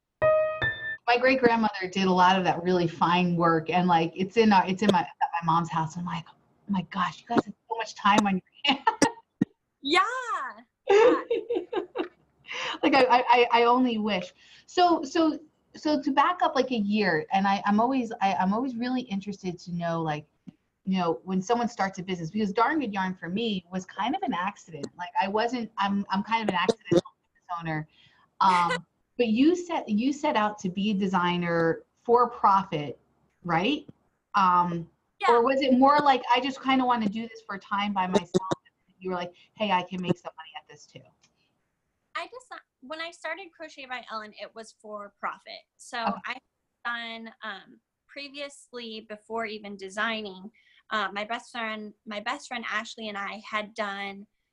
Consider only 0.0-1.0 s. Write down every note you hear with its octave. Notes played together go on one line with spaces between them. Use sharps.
D#5
A6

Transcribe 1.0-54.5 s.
My great grandmother did a lot of that really fine work, and like it's in our, it's in my at my mom's house. I'm like, oh my gosh, you guys have so much time on your hands. Yeah. like I, I, I only wish. So so so to back up like a year, and I, I'm always I, I'm always really interested to know like you know when someone starts a business because darn good yarn for me was kind of an accident like i wasn't i'm i'm kind of an accidental business owner um, but you set you set out to be a designer for profit right um, Yeah. or was it more like i just kind of want to do this for a time by myself you were like hey i can make some money at this too I just when I started Crochet by Ellen, it was for profit. So Okay. I've done um, previously before even designing. Uh, my best friend, my best friend Ashley, and I had done